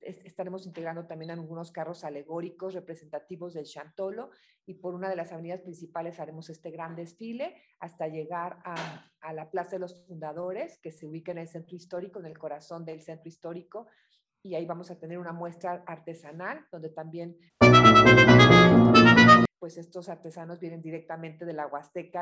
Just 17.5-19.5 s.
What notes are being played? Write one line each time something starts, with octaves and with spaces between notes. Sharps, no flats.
B1 D5
E5
A2 E5
E5
B1 C5
C5
B1 B4
G#4
F3 G#4
A#2
A#2 A4
A#4
A#2 B4
D#5